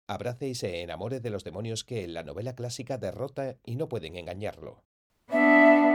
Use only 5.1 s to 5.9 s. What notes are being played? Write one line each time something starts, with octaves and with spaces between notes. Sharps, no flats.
B3 D4 E5